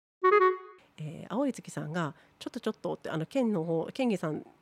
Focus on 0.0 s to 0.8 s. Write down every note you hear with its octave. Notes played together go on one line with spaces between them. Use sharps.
F#4
G#4
F#4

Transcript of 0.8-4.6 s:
えー、青い月さんがちょっとちょっとってあの県の方県議さん